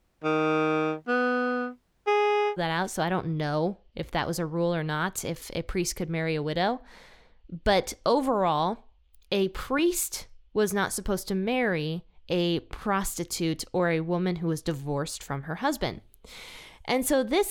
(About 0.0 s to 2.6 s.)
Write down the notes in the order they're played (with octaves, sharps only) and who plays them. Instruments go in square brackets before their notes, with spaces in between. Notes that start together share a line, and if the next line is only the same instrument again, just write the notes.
[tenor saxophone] D#3
B3
G#4